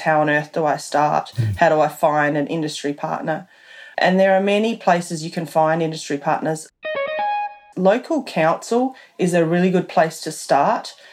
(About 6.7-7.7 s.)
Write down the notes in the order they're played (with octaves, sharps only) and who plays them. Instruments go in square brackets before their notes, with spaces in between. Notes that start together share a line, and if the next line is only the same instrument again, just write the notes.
[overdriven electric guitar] D#5
C#5
D#5
G#5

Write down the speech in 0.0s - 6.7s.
How on earth do I start? Hmm. How do I find an industry partner? And there are many places you can find industry partners.